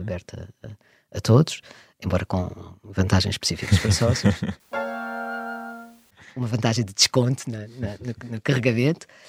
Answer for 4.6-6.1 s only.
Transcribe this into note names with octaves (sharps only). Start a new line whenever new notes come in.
A#3 A#4 C#5 E5 F5 G5 A5 F6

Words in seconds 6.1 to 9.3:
uma vantagem de desconto na, na, no, no, carregamento,